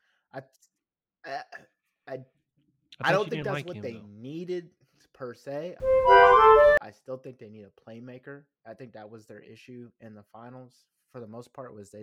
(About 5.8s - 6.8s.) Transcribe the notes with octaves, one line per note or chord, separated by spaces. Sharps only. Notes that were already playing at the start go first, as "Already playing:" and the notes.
C5
G4 B4 F5 B5
C6 D6
A4 C6
D5